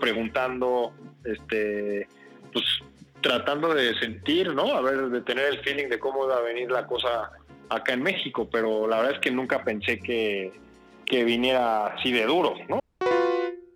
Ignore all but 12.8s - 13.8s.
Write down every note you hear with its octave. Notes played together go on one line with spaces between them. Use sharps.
F4 F#4 B4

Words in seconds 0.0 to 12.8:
preguntando, este, pues tratando de sentir, ¿no? A ver, de tener el feeling de cómo iba a venir la cosa acá en México, pero la verdad es que nunca pensé que, que viniera así de duro, ¿no?